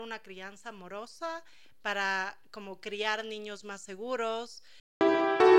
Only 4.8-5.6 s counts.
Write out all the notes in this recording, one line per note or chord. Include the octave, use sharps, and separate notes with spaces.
E4 G4
F#4 A4